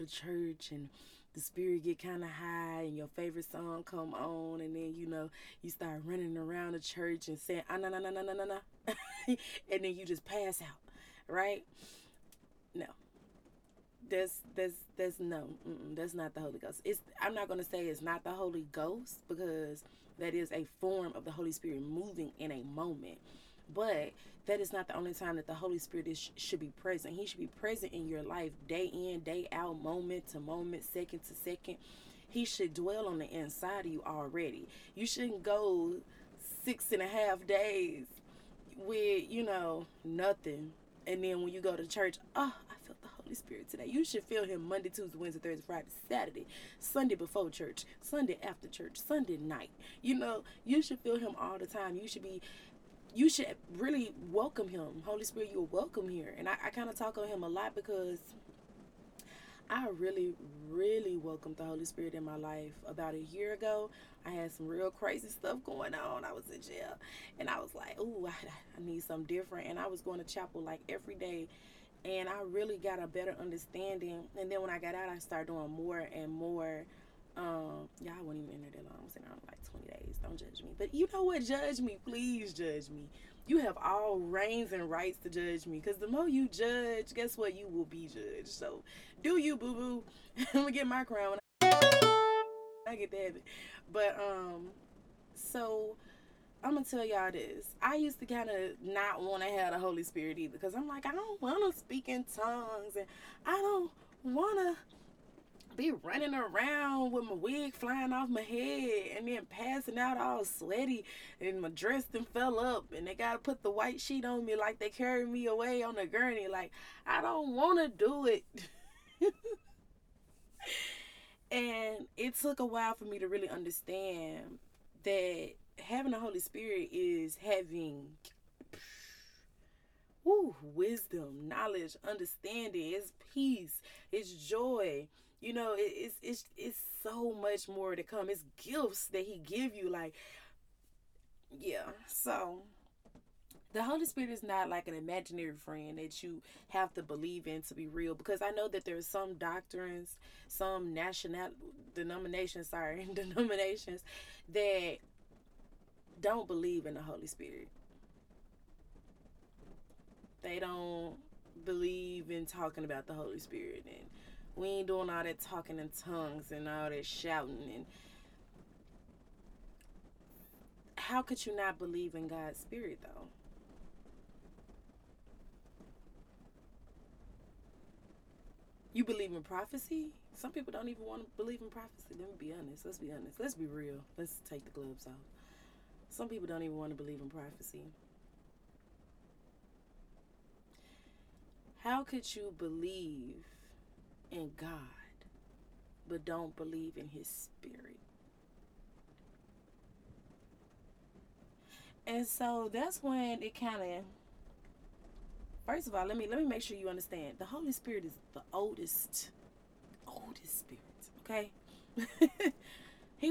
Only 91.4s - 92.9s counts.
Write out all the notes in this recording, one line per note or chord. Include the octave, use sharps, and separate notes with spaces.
F#4
D4
C#5
C#5
A4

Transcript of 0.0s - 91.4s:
church and the spirit get kind of high and your favorite song come on and then you know you start running around the church and saying ah no no no no no no and then you just pass out right no that's that's that's no that's not the holy ghost. It's i'm not going to say it's not the holy ghost because that is a form of the holy spirit moving in a moment but that is not the only time that the holy spirit is, should be present. He should be present in your life day in day out moment to moment second to second. He should dwell on the inside of you already. You shouldn't go six and a half days with you know nothing and then when you go to church, oh, I felt the Holy Spirit today. You should feel Him Monday, Tuesday, Wednesday, Thursday, Friday, Saturday, Sunday before church, Sunday after church, Sunday night. You know, you should feel Him all the time. You should be you should really welcome him. Holy Spirit, you're welcome here. And I, I kind of talk on him a lot because I really, really welcomed the Holy Spirit in my life about a year ago. I had some real crazy stuff going on. I was in jail, and I was like, "Ooh, I, I need something different." And I was going to chapel like every day, and I really got a better understanding. And then when I got out, I started doing more and more um, y'all wouldn't even enter that long. I was in around like 20 days. Don't judge me. But you know what? Judge me. Please judge me. You have all reigns and rights to judge me. Because the more you judge, guess what? You will be judged. So do you, boo boo. I'm going to get my crown when